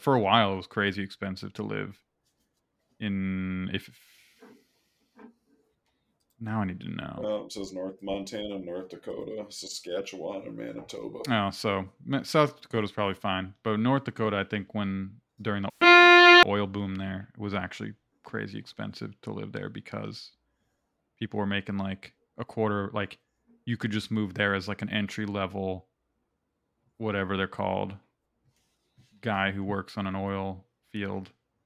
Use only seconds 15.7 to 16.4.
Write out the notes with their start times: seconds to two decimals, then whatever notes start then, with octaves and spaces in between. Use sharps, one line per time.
15.83 F4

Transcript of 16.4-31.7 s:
oil boom there, it was actually crazy expensive to live there because people were making like a quarter. Like you could just move there as like an entry level, whatever they're called, guy who works on an oil field,